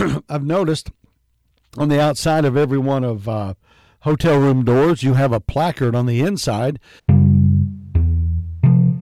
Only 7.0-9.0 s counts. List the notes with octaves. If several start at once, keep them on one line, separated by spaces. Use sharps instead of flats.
F#2 C#3 G3
E2
C3 F3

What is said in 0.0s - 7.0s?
I've noticed on the outside of every one of uh, hotel room doors, you have a placard on the inside